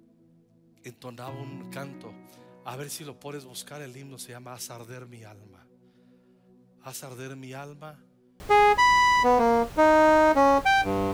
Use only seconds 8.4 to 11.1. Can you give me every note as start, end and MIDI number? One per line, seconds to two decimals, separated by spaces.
8.50 8.72 68
8.78 9.23 83
9.24 9.38 59
9.39 9.62 58
9.77 10.32 63
10.36 10.58 61
10.65 10.81 79
10.84 11.11 43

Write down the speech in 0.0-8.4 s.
entonaba un canto. A ver si lo puedes buscar. El himno se llama Haz arder mi alma. Haz arder mi alma